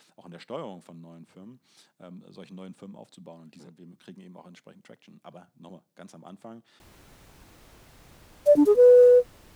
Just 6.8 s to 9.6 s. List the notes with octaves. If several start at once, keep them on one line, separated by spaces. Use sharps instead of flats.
D5
D4
G#4
B4